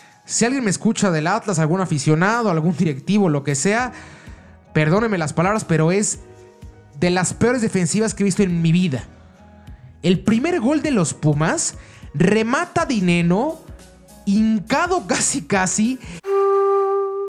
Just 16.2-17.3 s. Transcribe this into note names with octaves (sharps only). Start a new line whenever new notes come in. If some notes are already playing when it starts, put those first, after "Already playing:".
G4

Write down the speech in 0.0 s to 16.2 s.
Si alguien me escucha del Atlas, algún aficionado, algún directivo, lo que sea, perdóneme las palabras, pero es de las peores defensivas que he visto en mi vida. El primer gol de los Pumas remata Dineno, hincado casi casi,